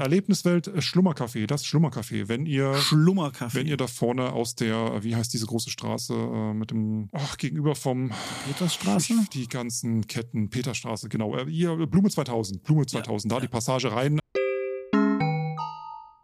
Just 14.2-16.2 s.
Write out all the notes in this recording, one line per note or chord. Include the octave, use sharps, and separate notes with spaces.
G4 C5 D7
G#3 C#4 G#4 C6 E6 A#6
D#3 G5 C#7
A5 A#5 D#6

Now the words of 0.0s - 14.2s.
Erlebniswelt äh, Schlummercafé, das Schlummercafé. Wenn ihr Schlummerkaffee. wenn ihr da vorne aus der, wie heißt diese große Straße, äh, mit dem, ach, gegenüber vom, Petersstraße? die ganzen Ketten, Peterstraße, genau, äh, ihr, Blume 2000, Blume 2000, da die Passage rein,